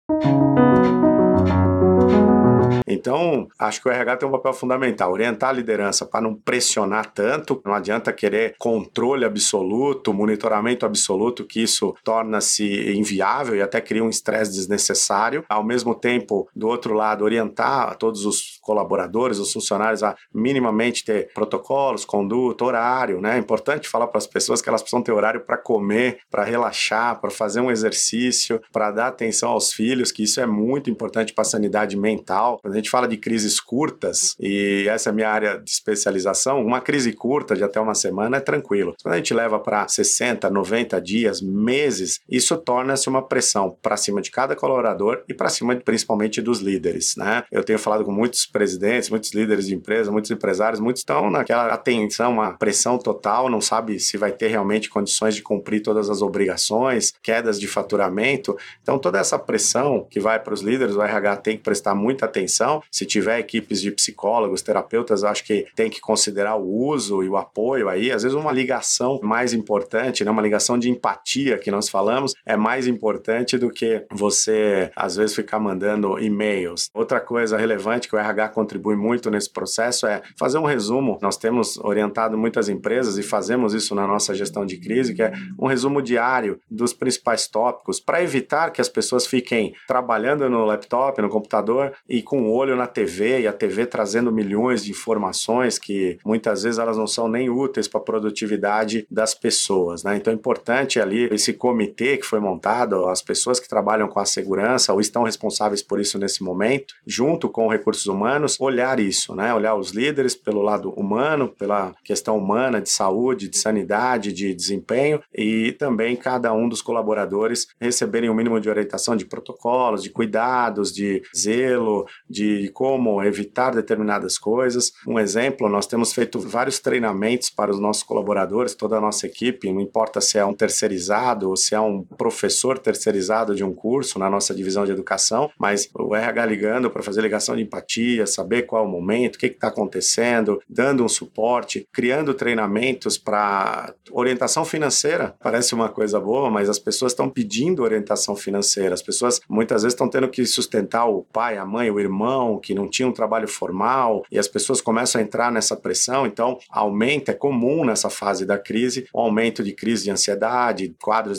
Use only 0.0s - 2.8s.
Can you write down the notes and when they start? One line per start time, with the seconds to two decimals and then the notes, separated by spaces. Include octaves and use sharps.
0.09 D#4
0.24 C#3
0.40 D#4
0.57 B3
0.72 F#3
0.87 B3
1.03 D#4
1.18 F#3
1.34 F#2
1.50 F#2
1.65 F#2
1.81 F#3
1.97 B3
2.12 G#3
2.27 B3
2.44 B2
2.59 B2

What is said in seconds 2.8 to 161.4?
Então, acho que o RH tem um papel fundamental, orientar a liderança para não pressionar tanto. Não adianta querer controle absoluto, monitoramento absoluto, que isso torna-se inviável e até cria um estresse desnecessário. Ao mesmo tempo, do outro lado, orientar todos os colaboradores, os funcionários a minimamente ter protocolos, conduta, horário, né? É importante falar para as pessoas que elas precisam ter horário para comer, para relaxar, para fazer um exercício, para dar atenção aos filhos, que isso é muito importante para a sanidade mental. Quando a gente fala de crises curtas, e essa é a minha área de especialização, uma crise curta de até uma semana é tranquilo. Quando a gente leva para 60, 90 dias, meses, isso torna-se uma pressão para cima de cada colaborador e para cima principalmente dos líderes, né? Eu tenho falado com muitos presidentes, muitos líderes de empresa, muitos empresários, muitos estão naquela atenção, uma pressão total, não sabe se vai ter realmente condições de cumprir todas as obrigações, quedas de faturamento. Então, toda essa pressão que vai para os líderes, o RH tem que prestar muita atenção. Se tiver equipes de psicólogos, terapeutas, acho que tem que considerar o uso e o apoio aí. Às vezes, uma ligação mais importante, né, uma ligação de empatia que nós falamos, é mais importante do que você, às vezes, ficar mandando e-mails. Outra coisa relevante que o RH contribui muito nesse processo é fazer um resumo. Nós temos orientado muitas empresas e fazemos isso na nossa gestão de crise, que é um resumo diário dos principais tópicos, para evitar que as pessoas fiquem trabalhando no laptop, no computador e com o olho na TV e a TV trazendo milhões de informações que muitas vezes elas não são nem úteis para a produtividade das pessoas. Né? Então é importante ali esse comitê que foi montado, as pessoas que trabalham com a segurança ou estão responsáveis por isso nesse momento, junto com recursos humanos, olhar isso, né? olhar os líderes pelo lado humano, pela questão humana de saúde, de sanidade, de desempenho e também cada um dos colaboradores receberem o um mínimo de orientação de protocolos, de cuidados, de zelo, de como evitar determinadas coisas. Um exemplo, nós temos feito vários treinamentos para os nossos colaboradores, toda a nossa equipe, não importa se é um terceirizado ou se é um professor terceirizado de um curso na nossa divisão de educação, mas o RH ligando para fazer ligação de empatia, saber qual é o momento, o que está acontecendo, dando um suporte, criando treinamentos para orientação financeira. Parece uma coisa boa, mas as pessoas estão pedindo orientação financeira. As pessoas muitas vezes estão tendo que sustentar o pai, a mãe, o irmão, que não tinha um trabalho formal, e as pessoas começam a entrar nessa pressão. Então, aumenta, é comum nessa fase da crise, o aumento de crise de ansiedade, quadros